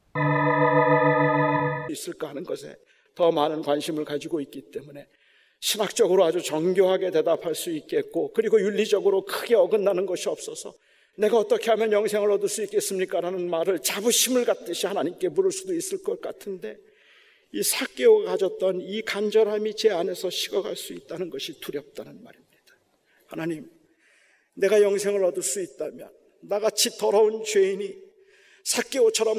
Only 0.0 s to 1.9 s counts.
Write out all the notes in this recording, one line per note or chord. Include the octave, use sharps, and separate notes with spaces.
D3 B4 D#5 A5 B5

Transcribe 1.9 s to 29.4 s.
있을까 하는 것에 더 많은 관심을 가지고 있기 때문에 신학적으로 아주 정교하게 대답할 수 있겠고 그리고 윤리적으로 크게 어긋나는 것이 없어서 내가 어떻게 하면 영생을 얻을 수 있겠습니까? 라는 말을 자부심을 갖듯이 하나님께 물을 수도 있을 것 같은데 이 사개오가 가졌던 이 간절함이 제 안에서 식어갈 수 있다는 것이 두렵다는 말입니다. 하나님, 내가 영생을 얻을 수 있다면 나같이 더러운 죄인이 사개오처럼